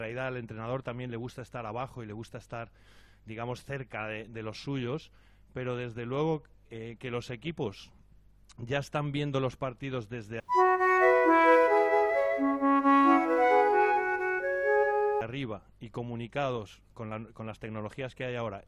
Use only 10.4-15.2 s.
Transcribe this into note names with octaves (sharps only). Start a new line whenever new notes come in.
B5
F#4
F#4
F#5
B4 E5
E4
E5
B4
G#4
G#4
C#5
C#4
C#4
C#4
E4 F#5
B4
F#5
G#4
F#4 G#5
F#4
F#4
C#5
G#4
G#4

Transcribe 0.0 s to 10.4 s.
realidad al entrenador también le gusta estar abajo y le gusta estar, digamos, cerca de, los suyos, pero desde luego eh, que los equipos ya están viendo los partidos desde